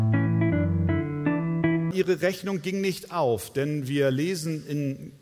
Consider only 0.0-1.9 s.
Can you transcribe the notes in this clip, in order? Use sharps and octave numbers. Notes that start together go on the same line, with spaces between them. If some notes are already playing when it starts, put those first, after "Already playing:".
Already playing: A2
E3 C#4
E4
F#2 D4
D3 E4
E3 D4
E3 E4